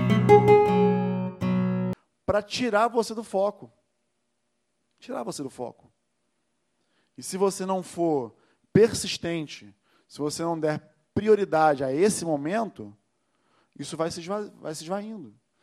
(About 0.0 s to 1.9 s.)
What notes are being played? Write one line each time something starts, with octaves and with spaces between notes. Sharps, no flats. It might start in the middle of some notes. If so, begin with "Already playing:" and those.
Already playing: B2 F#3
A3
G#4
G#4
B2 F#3
B2 F#3